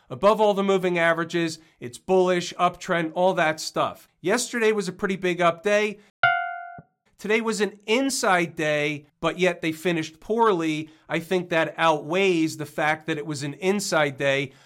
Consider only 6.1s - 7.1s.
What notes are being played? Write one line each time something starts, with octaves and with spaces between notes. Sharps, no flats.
F5 F#5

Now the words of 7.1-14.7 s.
Today was an inside day, but yet they finished poorly. I think that outweighs the fact that it was an inside day.